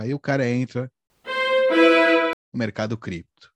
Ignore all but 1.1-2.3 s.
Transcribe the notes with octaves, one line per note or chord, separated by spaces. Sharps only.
C5
E4 B4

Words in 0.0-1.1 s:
Aí o cara entra